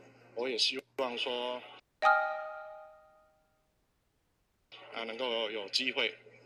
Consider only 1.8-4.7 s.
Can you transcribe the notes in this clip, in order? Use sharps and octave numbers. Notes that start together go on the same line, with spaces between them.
D#5 G5 G#5 D#6 F6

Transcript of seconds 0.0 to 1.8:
我也希望说